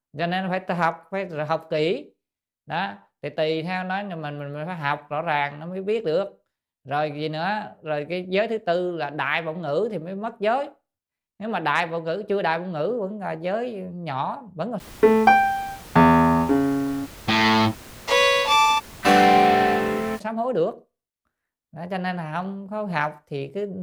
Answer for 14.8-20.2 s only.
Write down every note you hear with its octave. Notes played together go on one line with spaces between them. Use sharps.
A3
G5
E2
C#3
A2
B4 C#5
A5 D6
G2 G3 A3 C4 F#5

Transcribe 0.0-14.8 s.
Cho nên phải học phải học kỹ. Đó. Thì tùy theo nó mình mình phải học rõ ràng nó mới biết được rồi gì nữa? Rồi cái giới thứ tư là đại vọng ngữ thì mới mất giới. Nếu mà đại vọng ngữ chưa đại vọng ngữ vẫn là giới nhỏ vẫn còn